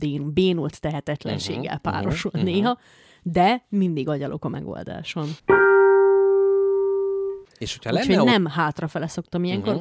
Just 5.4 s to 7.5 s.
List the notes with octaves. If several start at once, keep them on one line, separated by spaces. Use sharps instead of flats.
G4 A#5 F6 G6